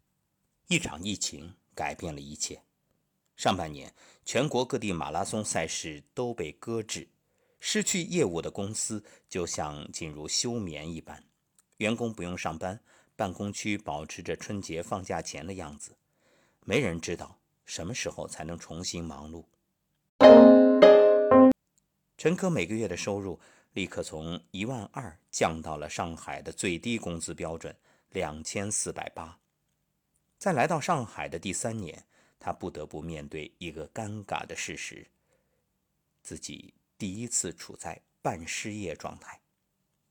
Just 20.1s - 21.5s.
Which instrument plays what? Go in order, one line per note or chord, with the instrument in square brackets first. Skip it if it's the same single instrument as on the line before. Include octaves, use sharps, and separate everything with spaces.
[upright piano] C4 [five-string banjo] D4 G#4 D#5
[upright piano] A#3
C4
[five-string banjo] D4 G#4 D#5
[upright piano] C4